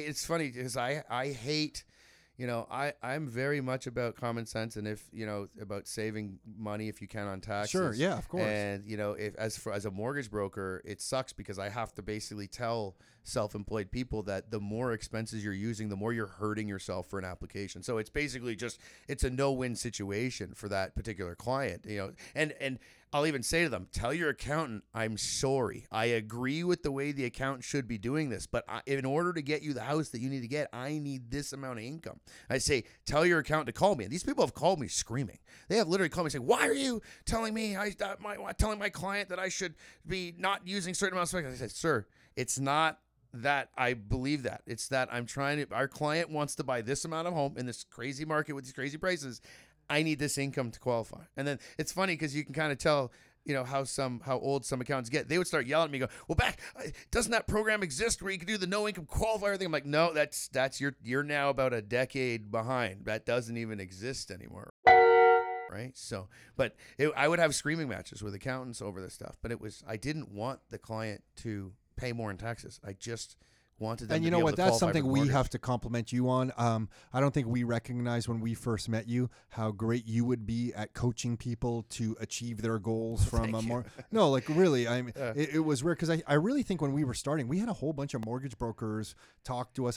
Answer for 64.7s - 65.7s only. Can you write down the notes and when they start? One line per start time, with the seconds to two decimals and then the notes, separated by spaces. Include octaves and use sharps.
64.87 F#4 A#4 F#5 B6